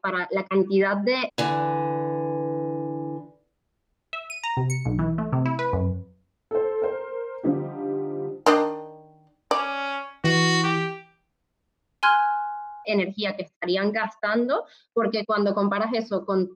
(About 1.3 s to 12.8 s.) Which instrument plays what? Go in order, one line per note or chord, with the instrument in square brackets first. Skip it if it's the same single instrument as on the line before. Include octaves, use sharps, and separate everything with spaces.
[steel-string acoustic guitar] D3 E3
[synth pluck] E5
D#7
A#5
C3
C#7
B1
E3
A3
C3
E4
B4
F#2
[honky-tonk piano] A4 C5
A#4 C5
D3 F3 G3 D#4 G4
[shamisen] D#3 D4 D#5
[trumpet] C#4 [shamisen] D5
[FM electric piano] E3 [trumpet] F#4
[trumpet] G4
[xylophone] G#5 C6 F6 F#6 G#6